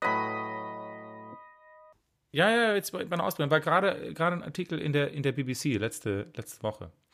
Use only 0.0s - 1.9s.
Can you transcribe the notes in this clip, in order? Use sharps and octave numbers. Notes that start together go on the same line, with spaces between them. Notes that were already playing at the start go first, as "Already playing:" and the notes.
A2 F#3 B4 D#5 B5